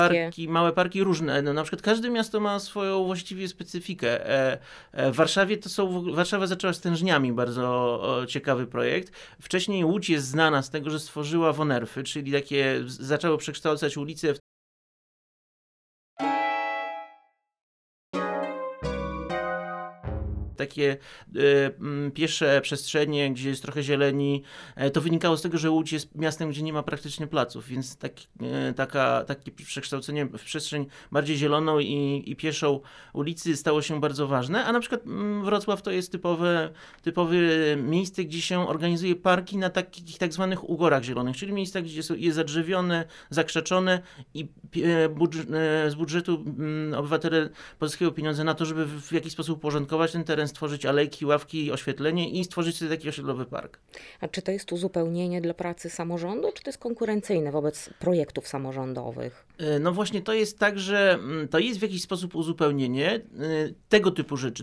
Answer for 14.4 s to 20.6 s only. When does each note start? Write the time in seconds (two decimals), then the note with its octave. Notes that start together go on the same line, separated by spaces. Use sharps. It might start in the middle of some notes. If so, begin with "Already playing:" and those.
16.19 C#4 D#4 A#4 E5 G5 G#5
18.13 F#3 C#4 D4 G#4 B4 D#5
18.43 C5
18.82 C2 D#3 B4 C#5 D6
19.29 F3 C5 D#5 F#5 G5
20.03 A#1 D#2 G#2